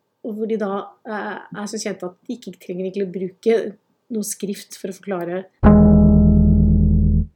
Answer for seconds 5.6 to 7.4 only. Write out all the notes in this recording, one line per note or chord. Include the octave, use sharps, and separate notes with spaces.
D#1 D#2 E3 G#3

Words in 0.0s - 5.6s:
og hvor de da eh, er så kjente at de ikke trenger å bruke noe skrift for å forklare